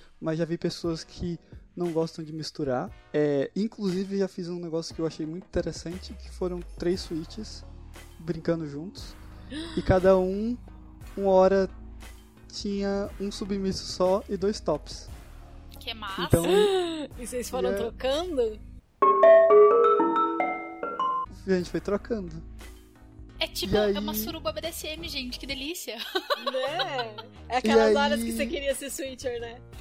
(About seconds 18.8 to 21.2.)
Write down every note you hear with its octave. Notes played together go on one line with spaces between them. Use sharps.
G4
E5
G#4
A#4
E6
E4
E6
F#5
B4
C6